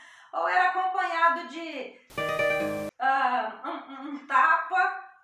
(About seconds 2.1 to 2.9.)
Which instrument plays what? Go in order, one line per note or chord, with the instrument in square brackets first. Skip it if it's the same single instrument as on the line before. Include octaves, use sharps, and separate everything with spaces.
[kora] D#3 D5
D#5
D#3 D5
G5
G#2